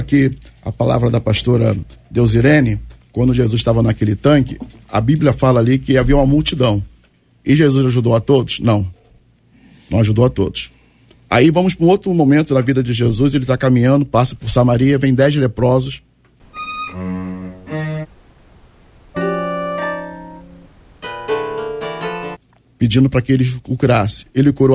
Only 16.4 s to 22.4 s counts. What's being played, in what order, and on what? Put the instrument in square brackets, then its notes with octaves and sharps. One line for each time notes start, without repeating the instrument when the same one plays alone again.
[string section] D#6
F#2
D#3
[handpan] F3 C#4 [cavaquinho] F#4 G4 [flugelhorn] D5
[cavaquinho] D#4 A5
[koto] A#2 B4 D#5
A2 D3 G#3 A3 B4
A#3
E3 E4 F#4 A#4 D5
F3 A4 B4
D3